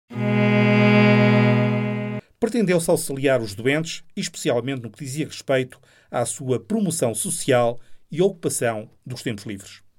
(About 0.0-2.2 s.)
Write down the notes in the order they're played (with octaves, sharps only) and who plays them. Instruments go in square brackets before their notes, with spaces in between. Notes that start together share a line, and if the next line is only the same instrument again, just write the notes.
[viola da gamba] B2 G#3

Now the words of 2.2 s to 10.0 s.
pretendeu-se auxiliar os doentes, especialmente no que dizia respeito à sua promoção social e ocupação dos tempos livres.